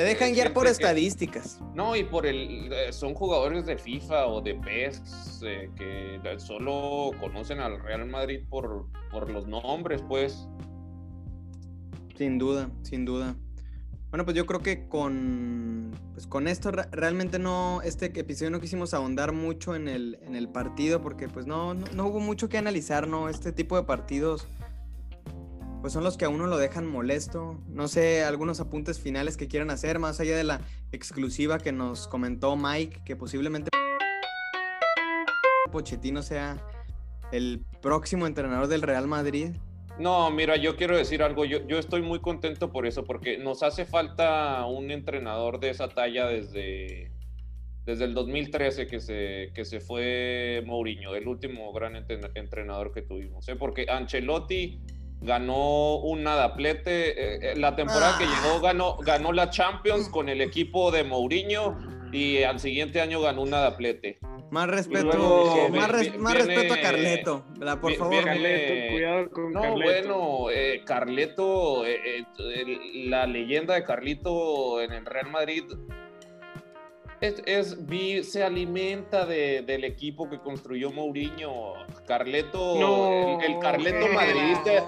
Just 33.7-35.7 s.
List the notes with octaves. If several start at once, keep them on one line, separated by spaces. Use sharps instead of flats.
C#4
G4
F#5
F#4
E5
E4
F6
C5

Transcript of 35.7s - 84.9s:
Pochettino sea el próximo entrenador del Real Madrid. No, mira, yo quiero decir algo. Yo, yo estoy muy contento por eso, porque nos hace falta un entrenador de esa talla desde, desde el 2013 que se, que se fue Mourinho, el último gran entrenador que tuvimos. ¿eh? Porque Ancelotti ganó un nadaplete. eh, eh, la temporada que Ah. llegó ganó, ganó la Champions con el equipo de Mourinho y al siguiente año ganó un nadaplete. Más respeto, luego más, res- viene- más respeto a viene- Carleto. La- por vi- favor, viene- Carleto, cuidado con No, Carleto. bueno, eh, Carleto, eh, eh, la leyenda de Carlito en el Real Madrid es, es- vi- se alimenta de- del equipo que construyó Mourinho. Carleto, No, el, el Carleto no. madridista